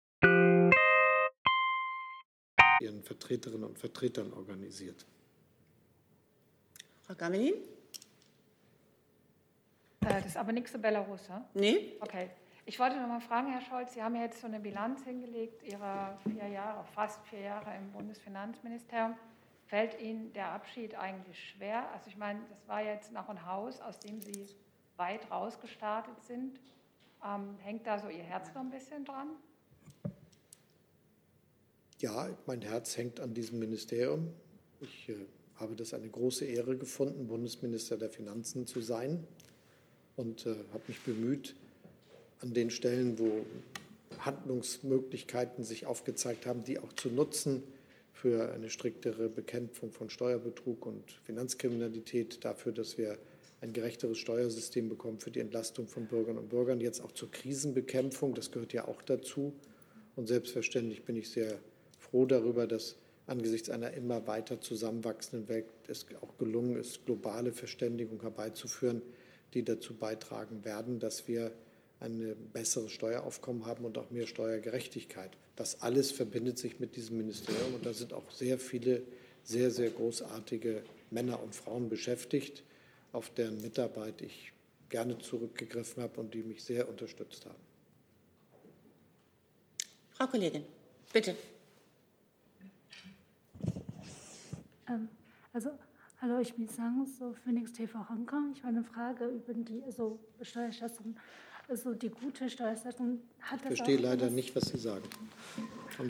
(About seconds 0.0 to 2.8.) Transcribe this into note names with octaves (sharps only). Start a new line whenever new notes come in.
F3 G4 F#6
C5 D#5
C6
F#5 G5 A#5 C6 D#6